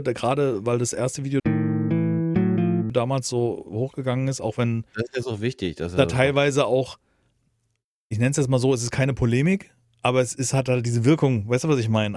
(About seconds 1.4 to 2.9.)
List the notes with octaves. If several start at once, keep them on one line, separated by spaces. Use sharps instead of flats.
A2 D#3
E3
A2 F#3
F3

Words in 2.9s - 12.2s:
damals so hochgegangen ist, auch wenn das ist auch wichtig. Dass da teilweise auch, ich nenne es jetzt mal so, es ist keine Polemik, aber es ist, hat halt diese Wirkung, weißt du, was ich meine?